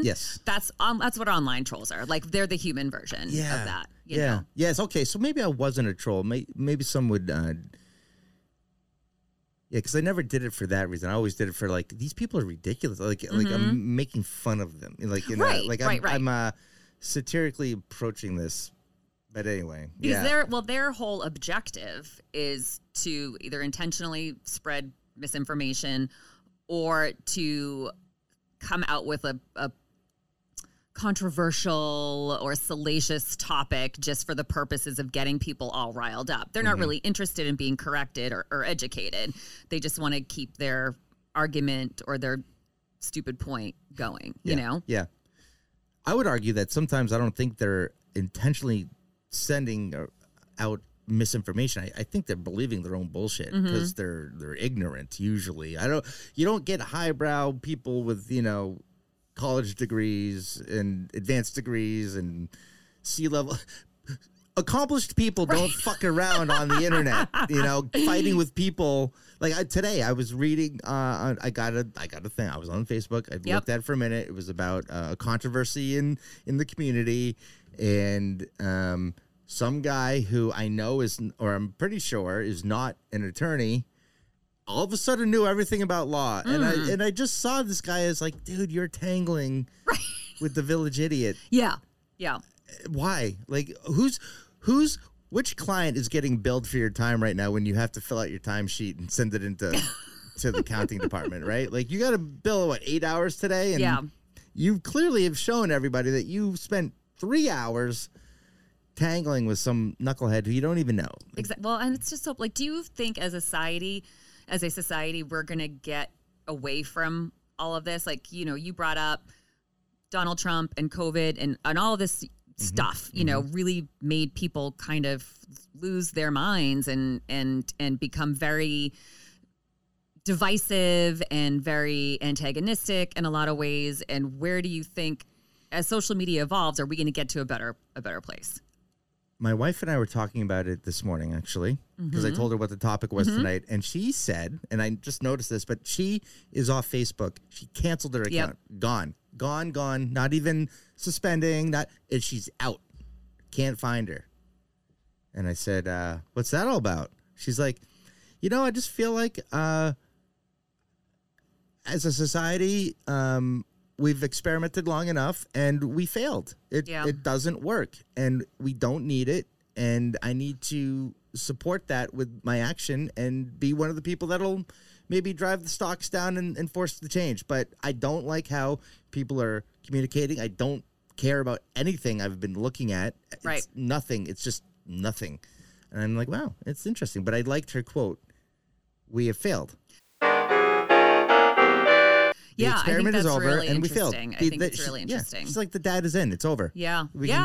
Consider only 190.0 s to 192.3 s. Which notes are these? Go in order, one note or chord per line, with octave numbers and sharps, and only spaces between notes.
D#3 G#3 B3 D4
C3 E3 F#3 G#4
D#3 A3 C#4 D#4 F4 G#4
A#3 B3 C#4 D4 E4 A#4
E2 B2 G3 A#3 C4 G4
E3 F#4 G4 C5 D5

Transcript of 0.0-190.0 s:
Yes. That's um, that's what online trolls are. Like they're the human version of that. Yeah. Know? Yes. Okay. So maybe I wasn't a troll. Maybe some would. Uh, yeah, because I never did it for that reason. I always did it for like these people are ridiculous. Like like I'm making fun of them. Like you know, Mm-hmm. Right, like I'm, right, right. I'm uh, satirically approaching this. But anyway, Because yeah. their well, their whole objective is to either intentionally spread misinformation or to come out with a, a controversial or salacious topic just for the purposes of getting people all riled up. They're Mm-hmm. not really interested in being corrected or, or educated. They just want to keep their argument or their stupid point going, you yeah. know? Yeah. I would argue that sometimes I don't think they're intentionally sending uh, out misinformation. I, I think they're believing their own bullshit Mm-hmm. because they're they're ignorant. Usually, I don't. You don't get highbrow people with you know college degrees and advanced degrees and C-level. Accomplished people don't fuck around on the internet, you know, fighting with people. Like I, today, I was reading. Uh, I got a, I got a thing. I was on Facebook. I looked at it for a minute. It was about uh, a controversy in in the community, and um, some guy who I know is, or I'm pretty sure is not an attorney, all of a sudden knew everything about law, and I mm. and I just saw this guy as like, dude, you're tangling with the village idiot. Yeah. Yeah. Why? Like, who's who's which client is getting billed for your time right now when you have to fill out your timesheet and send it into to the accounting department, right? Like, you got to bill what eight hours today, and Yeah. you clearly have shown everybody that you spent three hours tangling with some knucklehead who you don't even know. Exactly. Well, and it's just so like, do you think as a society, as a society, we're gonna get away from all of this? Like, you know, you brought up Donald Trump and COVID and and all this mm-hmm. stuff. You know, mm-hmm. really made people kind of lose their minds and and and become very divisive and very antagonistic in a lot of ways. And where do you think, as social media evolves, are we going to get to a better a better place? My wife and I were talking about it this morning, actually, because I told her what the topic was tonight, and she said, and I just noticed this, but she is off Facebook. She canceled her account, gone, gone, gone. Not even suspending. Not, and she's out. Can't find her. And I said, uh, "What's that all about?" She's like, "You know, I just feel like." Uh, as a society, um, we've experimented long enough and we failed. It Yeah. it doesn't work, and we don't need it. And I need to support that with my action and be one of the people that'll maybe drive the stocks down and, and force the change. But I don't like how people are communicating. I don't care about anything I've been looking at. It's Right. nothing. It's just nothing. And I'm like, wow, it's interesting. But I liked her quote. We have failed.